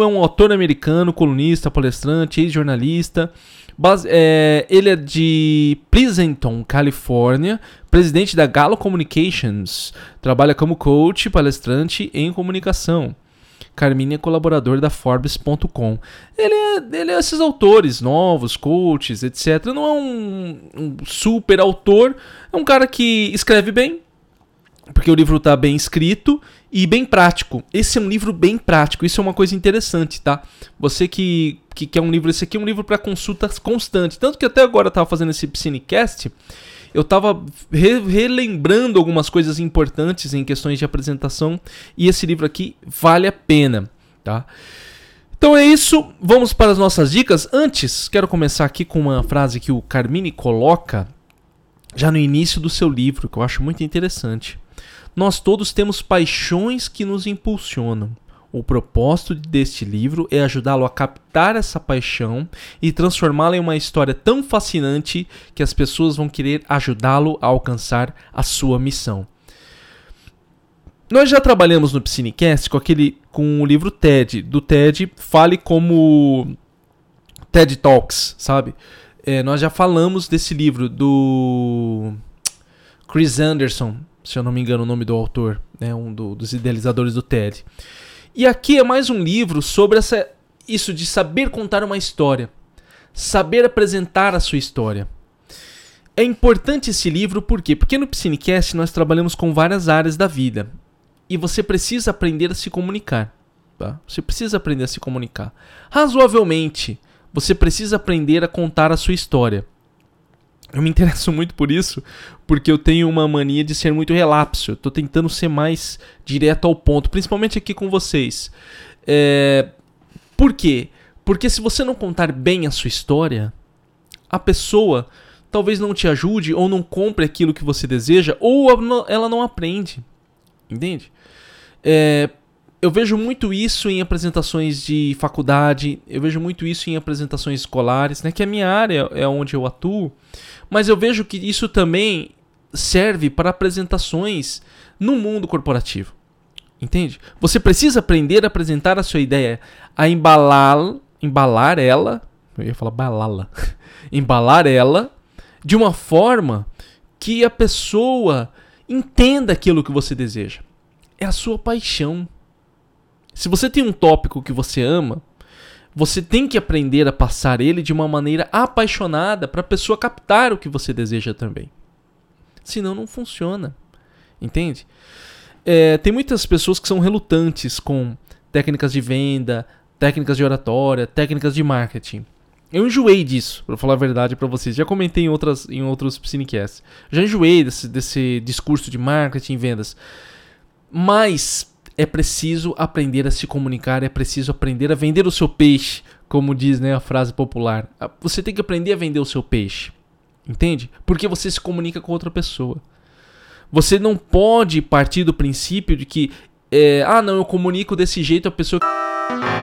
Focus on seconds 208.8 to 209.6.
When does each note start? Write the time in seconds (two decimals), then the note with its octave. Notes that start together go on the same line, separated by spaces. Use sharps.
208.82 E4 G4 D#5 E6
209.30 B3
209.42 A1 B2 G#4 C5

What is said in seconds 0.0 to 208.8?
é um autor americano, colunista, palestrante, ex-jornalista. É, ele é de Pleasanton, Califórnia, presidente da Galo Communications. Trabalha como coach, palestrante em comunicação. Carmine é colaborador da Forbes.com. Ele é, ele é esses autores novos, coaches, etc. Não é um, um super autor, é um cara que escreve bem, porque o livro está bem escrito e bem prático. Esse é um livro bem prático, isso é uma coisa interessante, tá? Você que, que quer um livro, esse aqui é um livro para consultas constantes. Tanto que até agora eu estava fazendo esse Piscinecast eu estava re relembrando algumas coisas importantes em questões de apresentação e esse livro aqui vale a pena, tá? Então é isso, vamos para as nossas dicas. Antes, quero começar aqui com uma frase que o Carmine coloca já no início do seu livro, que eu acho muito interessante. Nós todos temos paixões que nos impulsionam. O propósito deste livro é ajudá-lo a captar essa paixão e transformá-la em uma história tão fascinante que as pessoas vão querer ajudá-lo a alcançar a sua missão. Nós já trabalhamos no Piscinecast com aquele com o livro TED, do TED Fale como TED Talks, sabe? É, nós já falamos desse livro do Chris Anderson, se eu não me engano o nome do autor, né, um do, dos idealizadores do TED. E aqui é mais um livro sobre essa, isso de saber contar uma história, saber apresentar a sua história. É importante esse livro por quê? Porque no Piscinecast nós trabalhamos com várias áreas da vida e você precisa aprender a se comunicar. Tá? Você precisa aprender a se comunicar. Razoavelmente, você precisa aprender a contar a sua história. Eu me interesso muito por isso, porque eu tenho uma mania de ser muito relapso. Eu tô tentando ser mais direto ao ponto, principalmente aqui com vocês. É... Por quê? Porque se você não contar bem a sua história, a pessoa talvez não te ajude ou não compre aquilo que você deseja, ou ela não aprende. Entende? É, eu vejo muito isso em apresentações de faculdade, eu vejo muito isso em apresentações escolares, né, que a minha área, é onde eu atuo, mas eu vejo que isso também serve para apresentações no mundo corporativo. Entende? Você precisa aprender a apresentar a sua ideia, a embalar, embalar ela, eu ia falar balá-la, embalar ela de uma forma que a pessoa entenda aquilo que você deseja. É a sua paixão. Se você tem um tópico que você ama, Você tem que aprender a passar ele de uma maneira apaixonada para a pessoa captar o que você deseja também. Senão não funciona. Entende? É, tem muitas pessoas que são relutantes com técnicas de venda, técnicas de oratória, técnicas de marketing. Eu enjoei disso, para falar a verdade para vocês. Já comentei em, outras, em outros Psinecasts. Já enjoei desse, desse discurso de marketing e vendas. Mas é preciso aprender a se comunicar, é preciso aprender a vender o seu peixe, como diz né, a frase popular. Ah, você tem que aprender a vender o seu peixe. Entende? Porque você se comunica com outra pessoa. Você não pode partir do princípio de que, é, ah, não, eu comunico desse jeito a pessoa